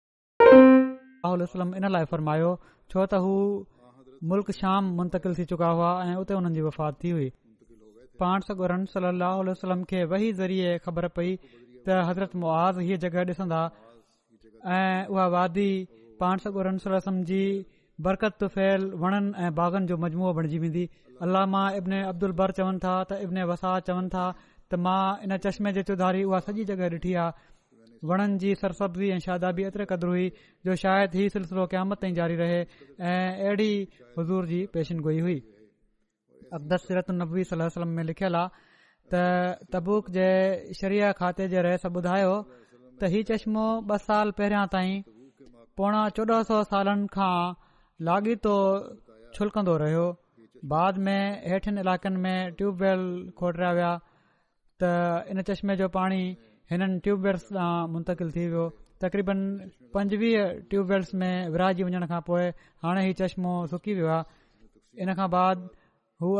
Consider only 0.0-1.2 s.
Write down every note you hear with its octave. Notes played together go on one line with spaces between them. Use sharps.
A#4
C5
C4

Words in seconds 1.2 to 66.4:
वसलम इन लाइ फरमायो छो त हू मुल्क़ मुंतिल थी चुका हुआ ऐं उते हुननि जी वफ़ात थी हुई पानसुरम सली सलम खे वही ज़रिए ख़बर पई त हज़रत मुआज़ हीअ जॻह ॾिसंदा ऐं उहा वादी सलम जी बरक़त फैल वणनि ऐं बाग़नि जो मजमू बणिजी वेंदी अल्लाह इब्न अब्दुल बर चवनि था त इब्न वसा चवनि था त मां इन चश्मे जे चौधारी उहा सॼी जॻहि ॾिठी आहे वणनि जी सरसब्ज़ी ऐं शादाबी बि एतिरे क़दुरु हुई जो शायदि ही सिलसिलो क़यामत ताईं जारी रहे ऐं अहिड़ी हज़ूर जी पेशनगोई हुई अकदर सीरत सल वसलम में लिखियलु आहे त तबुक जे शरिया खाते जे रहस ॿुधायो त हीउ चश्मो ॿ साल पहिरियां ताईं पोणा चौॾहं सौ सालनि खां लाॻीतो छुलकंदो रहियो बाद में हेठियुनि इलाइक़नि में ट्यूबवेल खोटिया विया त इन चश्मे जो पाणी हिननि ट्यूबवैल्स ॾांहुं मुंतक़िल थी वियो तक़रीबन पंजवीह ट्यूबवैल्स में विराजी वञण खां पोइ हाणे ई चश्मो सुकी वियो आहे इन खां बाद हू